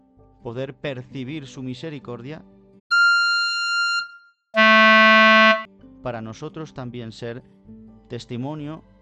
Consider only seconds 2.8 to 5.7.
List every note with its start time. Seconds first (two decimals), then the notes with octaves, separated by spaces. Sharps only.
2.91 F6
4.56 A3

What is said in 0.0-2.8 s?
poder percibir su misericordia